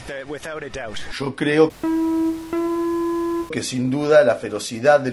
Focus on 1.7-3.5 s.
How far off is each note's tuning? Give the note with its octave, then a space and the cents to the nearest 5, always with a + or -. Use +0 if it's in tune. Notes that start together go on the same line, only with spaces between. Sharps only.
E4 -25
E4 +45